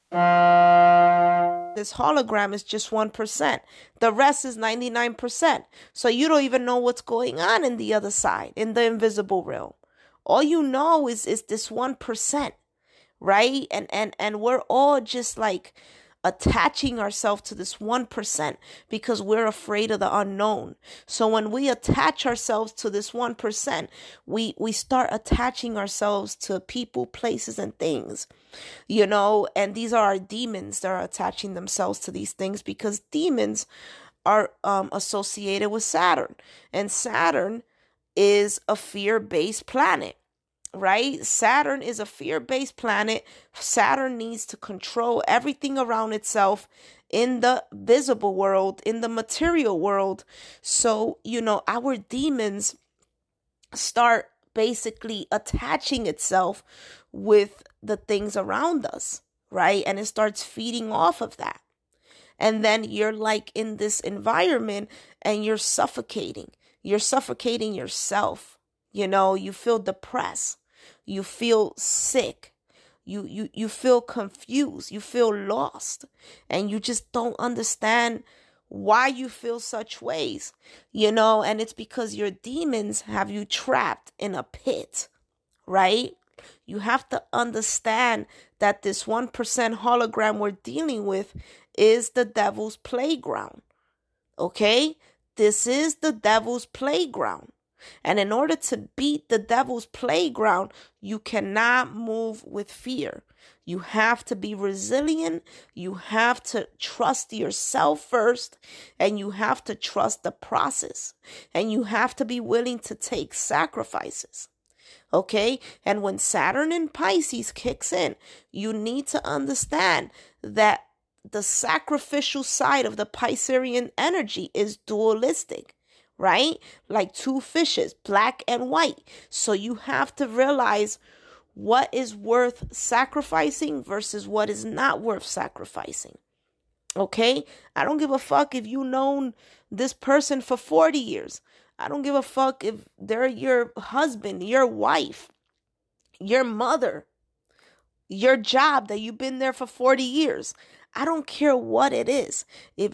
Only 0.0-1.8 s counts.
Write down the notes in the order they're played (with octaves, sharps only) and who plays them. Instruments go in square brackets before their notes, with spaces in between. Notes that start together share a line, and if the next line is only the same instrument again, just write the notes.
[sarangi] F3